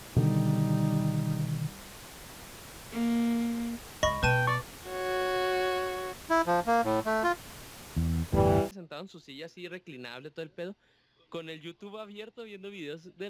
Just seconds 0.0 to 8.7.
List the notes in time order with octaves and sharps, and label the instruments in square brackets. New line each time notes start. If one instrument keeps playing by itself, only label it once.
[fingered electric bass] B2 D3 D#3 [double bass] G3 D#4
[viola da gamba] A#3
[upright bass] C#2 [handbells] D#5 [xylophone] B5 C#6 A#6
[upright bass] B2 [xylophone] B4 A5 D#7 [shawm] G5
[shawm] D5 [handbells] C#6
[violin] F#4 C#5
[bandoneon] E4
F3
A#3
A2
A3
F4
[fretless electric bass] E2
[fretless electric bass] G1 E2 A2 [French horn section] E3 G3